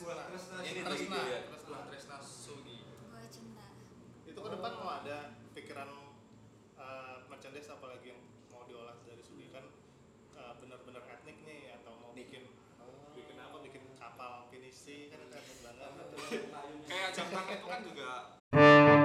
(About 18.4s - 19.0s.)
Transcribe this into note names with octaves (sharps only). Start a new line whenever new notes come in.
D3